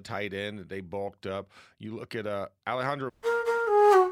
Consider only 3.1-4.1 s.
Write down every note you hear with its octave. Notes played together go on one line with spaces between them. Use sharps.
A#4
A#4
G#4
F#4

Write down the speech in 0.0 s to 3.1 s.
tight end. They bulked up. You look at uh, Alejandro